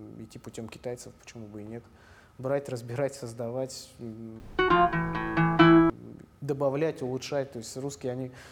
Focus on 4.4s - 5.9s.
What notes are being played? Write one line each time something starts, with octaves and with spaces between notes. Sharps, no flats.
F#4
A2 F3 F4
E3
A2
E3
A2 E3 E4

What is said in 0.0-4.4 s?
идти путем китайцев, почему бы и нет брать, разбирать, создавать,